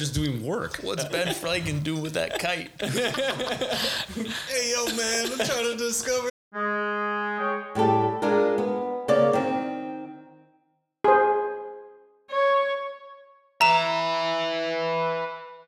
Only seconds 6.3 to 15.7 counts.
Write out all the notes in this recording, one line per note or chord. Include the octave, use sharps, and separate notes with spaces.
G#3
G#4 C#5 G5
A2 G3 G4 A4
G#3 D4 F4 A#4
B3
C#3 A#3 C#5 D5
D#3 C4
G#4 C5
C#5
B4 E5 A#5 E7